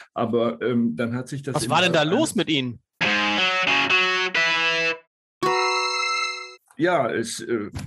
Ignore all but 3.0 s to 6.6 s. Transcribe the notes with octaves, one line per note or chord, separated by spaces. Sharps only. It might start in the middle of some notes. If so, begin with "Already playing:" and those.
E2 G#2
F#3
C#3 F#3
F#3
B4 E5
F#4 B4 A#5 C#6 E6 C7